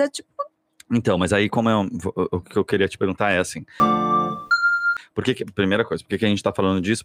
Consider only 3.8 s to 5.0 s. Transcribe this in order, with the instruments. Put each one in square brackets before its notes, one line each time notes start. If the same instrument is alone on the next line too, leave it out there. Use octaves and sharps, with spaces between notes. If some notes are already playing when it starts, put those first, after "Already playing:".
Already playing: [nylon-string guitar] F2 D3 F3 A3 [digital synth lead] D6
[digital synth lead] F6